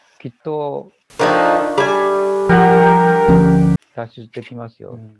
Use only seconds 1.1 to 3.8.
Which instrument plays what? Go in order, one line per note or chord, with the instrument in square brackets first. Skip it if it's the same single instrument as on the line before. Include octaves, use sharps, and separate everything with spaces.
[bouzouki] D#3 F3 D#4 [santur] A3 D4
[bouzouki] G3 G#5
[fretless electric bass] F3 [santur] G4 F#5 [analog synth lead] A#4
[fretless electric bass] D2 F3 C#4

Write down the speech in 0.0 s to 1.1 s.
きっと